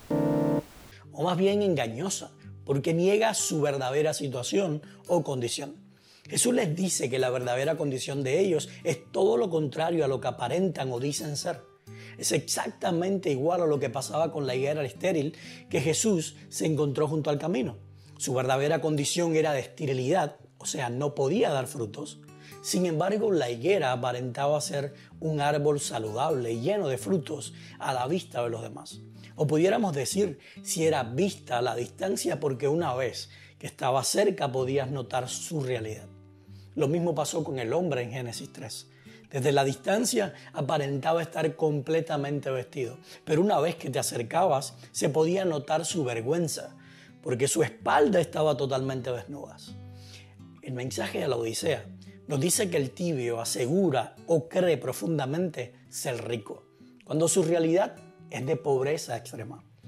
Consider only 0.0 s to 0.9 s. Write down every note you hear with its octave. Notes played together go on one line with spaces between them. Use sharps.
D3 E3 A3 C4 D4 A#4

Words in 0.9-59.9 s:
o más bien engañosa, porque niega su verdadera situación o condición. Jesús les dice que la verdadera condición de ellos es todo lo contrario a lo que aparentan o dicen ser. Es exactamente igual a lo que pasaba con la higuera estéril que Jesús se encontró junto al camino. Su verdadera condición era de esterilidad, o sea, no podía dar frutos. Sin embargo, la higuera aparentaba ser un árbol saludable lleno de frutos a la vista de los demás. O pudiéramos decir si era vista a la distancia porque una vez que estaba cerca podías notar su realidad. Lo mismo pasó con el hombre en Génesis 3. Desde la distancia aparentaba estar completamente vestido, pero una vez que te acercabas se podía notar su vergüenza, porque su espalda estaba totalmente desnuda. El mensaje de la Odisea nos dice que el tibio asegura o cree profundamente ser rico, cuando su realidad es de pobreza extrema.